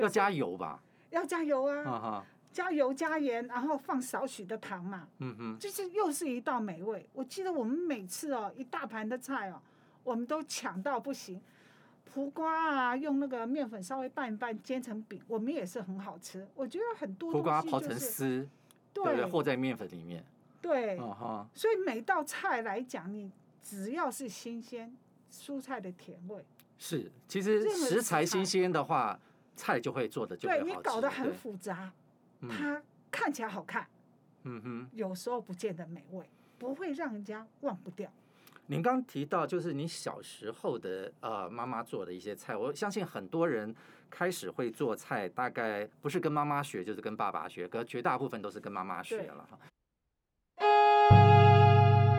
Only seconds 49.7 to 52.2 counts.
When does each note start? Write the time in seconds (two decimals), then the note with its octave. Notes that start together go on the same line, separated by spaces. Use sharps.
50.60 G#4 F5
51.11 G#2 C3 F3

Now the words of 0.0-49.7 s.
要加油吧？要加油啊！啊哈加油加盐，然后放少许的糖嘛。嗯哼。就是又是一道美味。我记得我们每次哦，一大盘的菜哦，我们都抢到不行。苦瓜啊，用那个面粉稍微拌一拌，煎成饼，我们也是很好吃。我觉得很多苦瓜刨成丝，对不对？和在面粉里面。对。所以每道菜来讲，你只要是新鲜蔬菜的甜味。是，其实食材新鲜的话，菜就会做的就。对，你搞得很复杂，它看起来好看。嗯哼。有时候不见得美味，不会让人家忘不掉。您刚提到就是你小时候的呃妈妈做的一些菜，我相信很多人开始会做菜，大概不是跟妈妈学，就是跟爸爸学，可绝大部分都是跟妈妈学了哈。